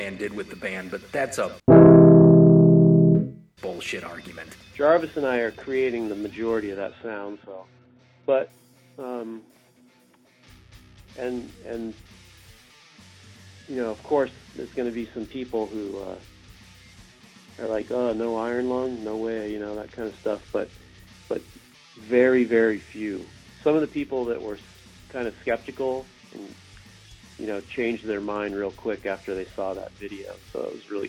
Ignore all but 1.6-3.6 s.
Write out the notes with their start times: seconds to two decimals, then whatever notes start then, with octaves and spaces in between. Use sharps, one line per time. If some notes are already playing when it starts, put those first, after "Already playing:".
1.68 C3 E3 G#3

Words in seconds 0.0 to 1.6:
man did with the band, but that's a